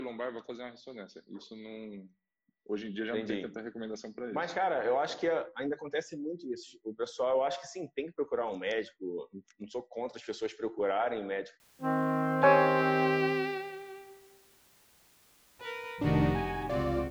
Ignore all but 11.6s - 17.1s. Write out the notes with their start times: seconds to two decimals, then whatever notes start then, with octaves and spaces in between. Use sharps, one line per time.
11.82 D#3 C4
12.43 G4 C#5 G#5
15.60 A#4 B4
16.01 F1 D#3 D4 D#4 F#4 G4
16.35 G#5
16.69 C#2 C4 F4 F#4 D5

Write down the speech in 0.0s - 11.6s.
lombar, vou fazer uma ressonância. Isso não. Hoje em dia já não Entendi. tem tanta recomendação para isso. Mas, cara, eu acho que ainda acontece muito isso. O pessoal, eu acho que sim, tem que procurar um médico. Não sou contra as pessoas procurarem médico